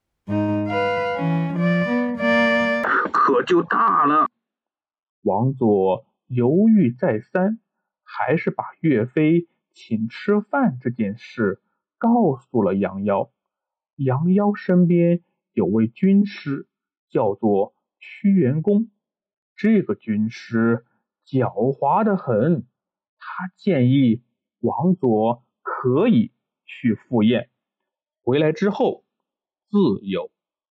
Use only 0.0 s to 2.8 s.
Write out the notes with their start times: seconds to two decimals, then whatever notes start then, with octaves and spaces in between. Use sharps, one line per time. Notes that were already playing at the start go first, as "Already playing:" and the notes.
0.28 G#2 D#4
0.68 B4 F5
1.15 E3 C#4
1.55 F3 D5
1.89 B3
2.18 A#3 D5